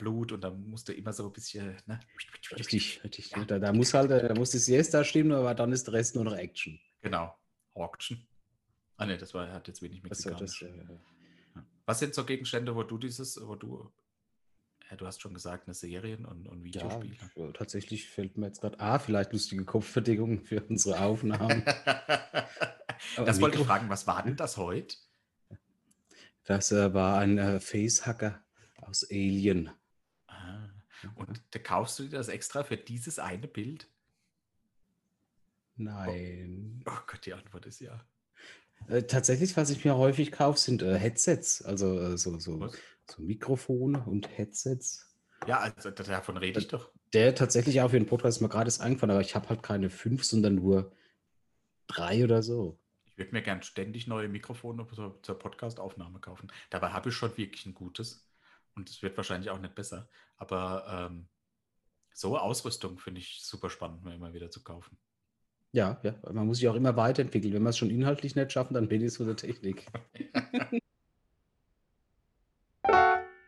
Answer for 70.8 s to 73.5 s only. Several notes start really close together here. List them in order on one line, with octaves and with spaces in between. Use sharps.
G5 A4 F#4 F5